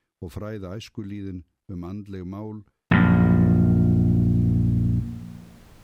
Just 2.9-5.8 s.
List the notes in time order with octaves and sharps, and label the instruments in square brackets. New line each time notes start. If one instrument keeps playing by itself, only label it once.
[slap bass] A#1 F#2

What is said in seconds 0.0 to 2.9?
og fræða æskulíðin um andleg mál,